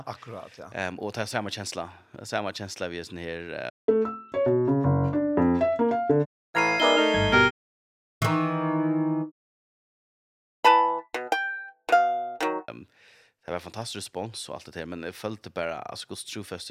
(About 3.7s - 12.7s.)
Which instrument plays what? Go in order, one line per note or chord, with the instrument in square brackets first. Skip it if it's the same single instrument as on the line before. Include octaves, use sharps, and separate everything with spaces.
[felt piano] A3
E6
C#5
B2
C#3
F#1
D4
F2
E5
A#3
F5
D3
[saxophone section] A2 E3 [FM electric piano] F5 A#5 F6 [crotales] G#6 C7 D#7
[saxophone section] G#3 B3 E5 [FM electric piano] D#4 A#4 D5 [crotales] G7
[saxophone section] A3 D#4 [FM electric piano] F6
[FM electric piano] G#1 G2 G#6
[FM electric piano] B2 G4 [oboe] A#4 [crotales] G7
[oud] D#3 E3
[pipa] E3 B4 A5 B5
B2
G5
B2 F5
D#3 F#3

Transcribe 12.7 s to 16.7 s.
Um, det var fantastisk respons och allt det där men jag följde bara alltså Guds trofast